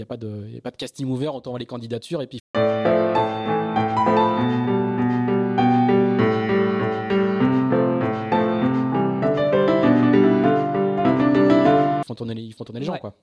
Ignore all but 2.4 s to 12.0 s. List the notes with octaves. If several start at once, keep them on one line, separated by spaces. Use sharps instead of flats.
A2 D5
F3 A3 E5
A2 A5
E3 A3
A2 G5
B5
F3 A3
A5
B2
G3
B2
G3
B2 G5
G3
A2
G3
A2
G3
C3
F3 A3
A2
F3 A3 A5
C3
E3 G3
D3 E5
D5
G3 C5
E4
B2 D4
D4
G3
E4
D3 F4
G3
F4
C3 E4
D4
G3 D4
E4
D3 F4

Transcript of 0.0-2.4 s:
a, pas de, y a pas de casting ouvert, on les candidatures et puis ils